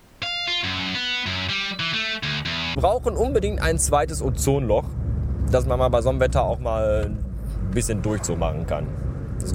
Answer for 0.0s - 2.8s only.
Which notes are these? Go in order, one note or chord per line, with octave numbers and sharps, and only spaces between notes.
F5
F4
F#2
B3
F#2
G3
E3
A3
D2
E2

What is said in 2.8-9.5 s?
brauchen unbedingt ein zweites Ozonloch, dass man mal bei so einem Wetter auch mal ein bisschen Durchzug machen kann. Das